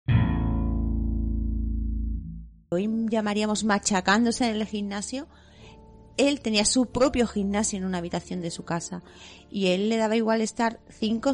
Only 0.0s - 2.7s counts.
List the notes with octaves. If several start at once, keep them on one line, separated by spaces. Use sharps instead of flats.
A1 E2 A2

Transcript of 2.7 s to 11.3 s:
hoy llamaríamos machacándose en el gimnasio, él tenía su propio gimnasio en una habitación de su casa y él le daba igual estar 5,